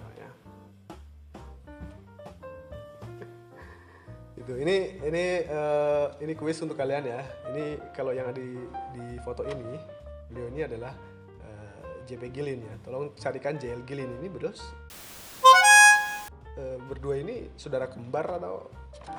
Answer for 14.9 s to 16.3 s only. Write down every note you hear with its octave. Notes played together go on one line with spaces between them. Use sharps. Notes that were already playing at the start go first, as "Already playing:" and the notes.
C5
F#5
G#5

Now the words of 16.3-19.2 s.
e, berdua ini saudara kembar atau